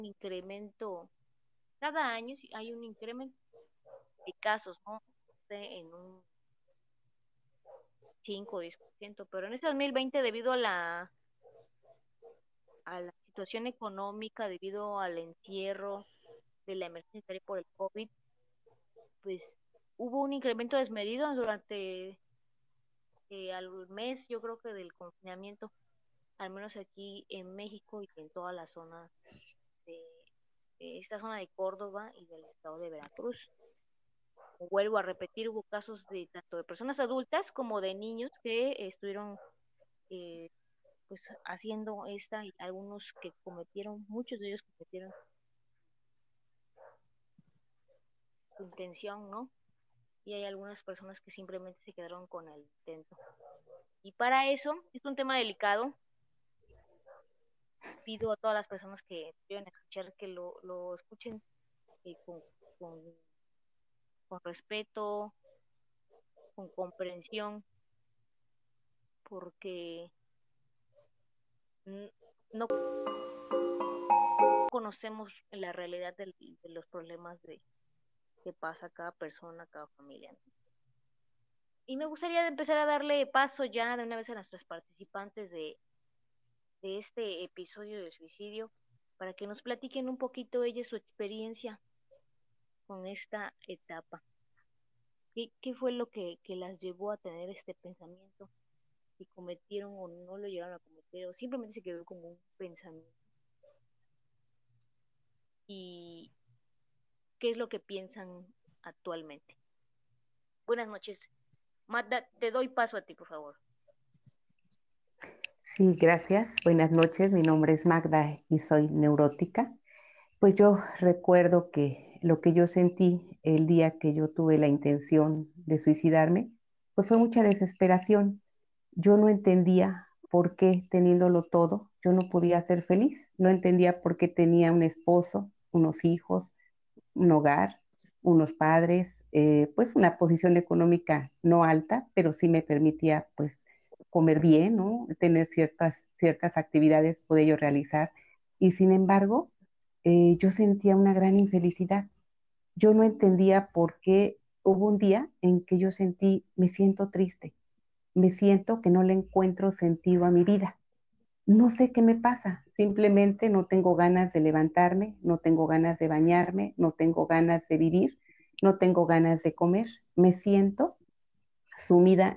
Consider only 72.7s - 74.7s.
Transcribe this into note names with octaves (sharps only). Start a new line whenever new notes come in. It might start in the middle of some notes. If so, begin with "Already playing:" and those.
Already playing: D4 F4 G#4 C5 C6 D6
C6 D6
D4 F4 G#4 C5 C6 D6
B5 C#6
G#5 A#5
D4 F4 G#4 C5 G#5 A#5